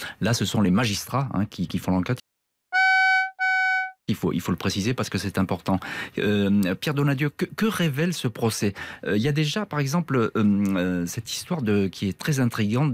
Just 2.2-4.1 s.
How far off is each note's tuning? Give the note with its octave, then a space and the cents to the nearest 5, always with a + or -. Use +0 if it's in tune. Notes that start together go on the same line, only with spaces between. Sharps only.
F#5 +40
F#5 +30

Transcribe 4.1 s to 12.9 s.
Il faut, il faut le préciser parce que c'est important. Euh, Pierre Donadieu, que, que, révèle ce procès? Il euh, y a déjà, par exemple, euh, cette histoire de, qui est très intrigante